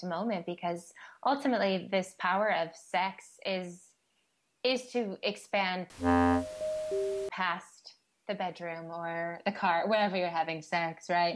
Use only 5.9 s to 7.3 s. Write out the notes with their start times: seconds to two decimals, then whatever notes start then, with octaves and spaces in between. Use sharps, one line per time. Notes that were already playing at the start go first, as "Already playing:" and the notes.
6.00 F2 C5
6.31 D#5
6.61 D#5
6.91 G4